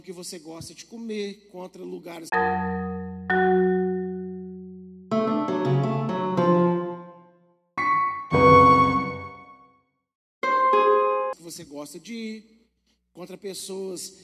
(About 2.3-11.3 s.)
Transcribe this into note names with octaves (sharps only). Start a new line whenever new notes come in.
F2 F#3 A#4 D#6
F#3 F#4
A3
D4
F#3
C#3
A3
F#3
F3
C#6 B6 C#7
F#1 C2 B4 C#6
C5
G#4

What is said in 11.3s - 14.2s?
que você gosta de ir, contra pessoas